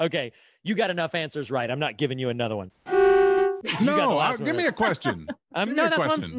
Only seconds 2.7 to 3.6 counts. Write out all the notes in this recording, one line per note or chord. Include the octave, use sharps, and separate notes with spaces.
F#4 G4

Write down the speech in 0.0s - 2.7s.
Okay. You got enough answers right. I'm not giving you another one.